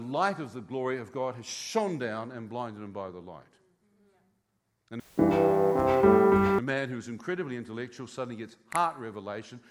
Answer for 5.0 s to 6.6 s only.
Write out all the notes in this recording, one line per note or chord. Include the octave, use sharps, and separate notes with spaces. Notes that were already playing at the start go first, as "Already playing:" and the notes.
G2 E3
C3
A2 G3
G3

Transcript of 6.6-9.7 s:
a man who's incredibly intellectual suddenly gets heart revelation